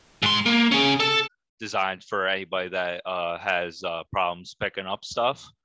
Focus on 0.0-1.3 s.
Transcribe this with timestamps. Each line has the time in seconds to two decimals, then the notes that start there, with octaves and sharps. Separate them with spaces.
0.23 G#2 C6
0.46 A#3
0.71 C#4 G#4
1.00 A4